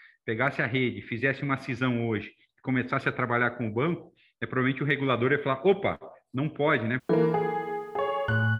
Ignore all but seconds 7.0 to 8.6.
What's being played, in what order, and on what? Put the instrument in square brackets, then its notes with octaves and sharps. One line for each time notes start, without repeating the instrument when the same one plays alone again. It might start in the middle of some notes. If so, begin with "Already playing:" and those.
[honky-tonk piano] E3 A#3 [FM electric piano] A4
[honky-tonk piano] G#4
G#4 C#5
[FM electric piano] A2 [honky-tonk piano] F#6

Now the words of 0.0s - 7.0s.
pegasse a rede, fizesse uma cisão hoje, começasse a trabalhar com o banco, é provavelmente o regulador ia falar: opa, não pode, né?